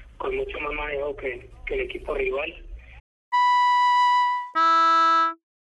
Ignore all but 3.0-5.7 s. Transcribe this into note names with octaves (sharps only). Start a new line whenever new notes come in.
B5
E4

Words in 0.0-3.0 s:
con mucho más manejo que, que el equipo rival.